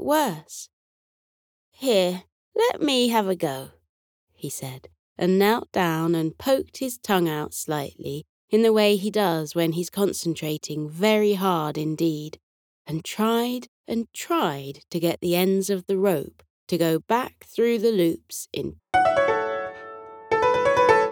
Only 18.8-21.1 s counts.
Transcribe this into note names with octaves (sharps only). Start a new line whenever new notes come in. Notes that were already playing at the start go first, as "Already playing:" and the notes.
F#5
E5
C#5
A4
A4
B4
B4
C#5
B4
A4